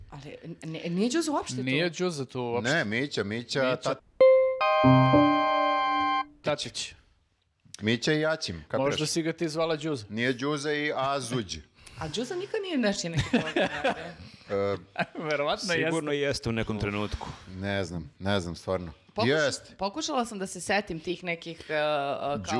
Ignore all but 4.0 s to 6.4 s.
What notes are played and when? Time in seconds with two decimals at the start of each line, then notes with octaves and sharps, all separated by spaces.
4.21 C5
4.61 D#5 G5 C6
4.84 C3
5.13 D4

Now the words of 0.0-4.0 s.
Ali n- nije Đuze uopšte tu. Nije Đuza tu uopšte. Ne, Mića, Mića, Mića Tatić.